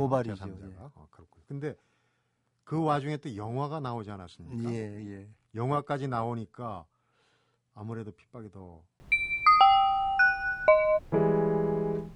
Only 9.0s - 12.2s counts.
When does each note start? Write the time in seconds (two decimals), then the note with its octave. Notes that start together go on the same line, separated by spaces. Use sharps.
9.12 D7
9.46 D#6
9.61 G5
10.19 F#6
10.68 D#5
11.12 E3 G3 G#3